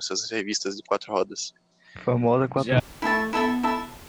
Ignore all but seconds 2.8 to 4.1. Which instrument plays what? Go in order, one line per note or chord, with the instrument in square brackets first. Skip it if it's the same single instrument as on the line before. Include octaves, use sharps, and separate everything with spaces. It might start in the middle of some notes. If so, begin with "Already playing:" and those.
[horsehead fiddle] A3 [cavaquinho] E4 A4 E5 A5
[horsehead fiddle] B3 [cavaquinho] E4 A4 E5 A5
[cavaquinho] E4 A4 E5 A5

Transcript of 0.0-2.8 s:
essas revistas de quatro rodas. Famosa quatro já,